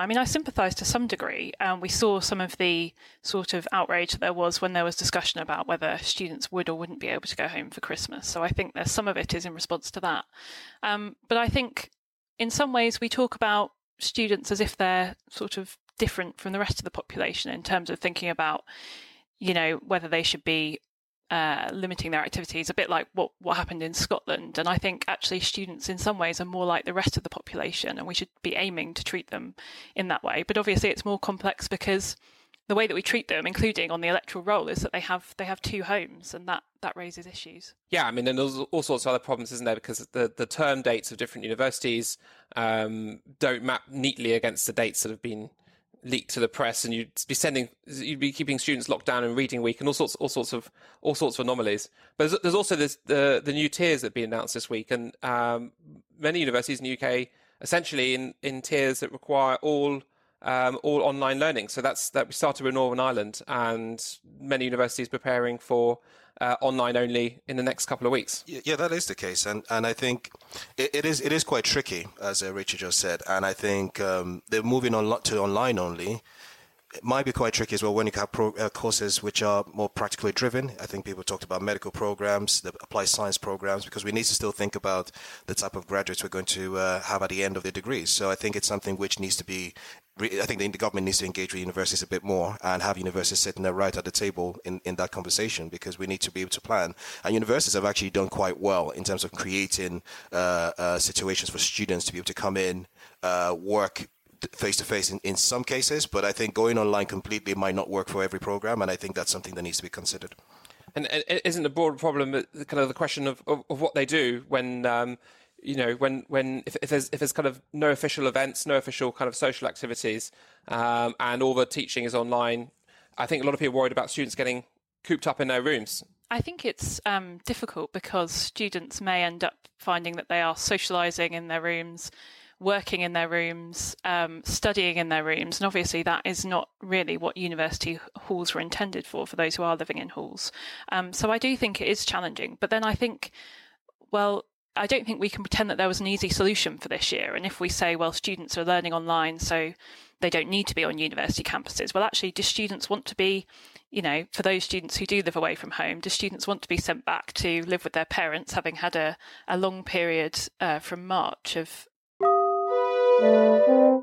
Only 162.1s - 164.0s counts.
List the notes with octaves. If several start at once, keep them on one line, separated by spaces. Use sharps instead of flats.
G4 F5 D#6
B4
A3 D5
C4